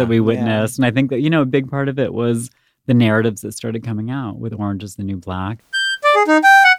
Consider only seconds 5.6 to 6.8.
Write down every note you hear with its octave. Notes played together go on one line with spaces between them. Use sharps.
G6
D5
G#4
D#4
G5
F#5